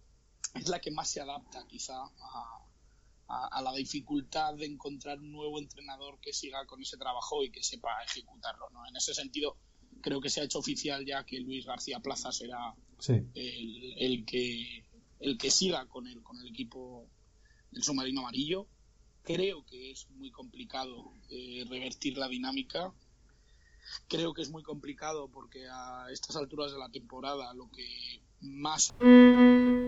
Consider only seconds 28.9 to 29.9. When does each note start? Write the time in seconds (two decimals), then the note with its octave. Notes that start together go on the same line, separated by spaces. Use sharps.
29.02 B3
29.36 B3